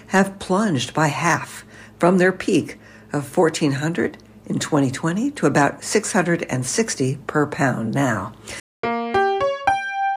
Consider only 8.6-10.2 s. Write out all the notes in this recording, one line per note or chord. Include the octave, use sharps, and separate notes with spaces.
A#3
G4
C#5
G5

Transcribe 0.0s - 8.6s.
have plunged by half from their peak of 1400 in 2020 to about 660 per pound now.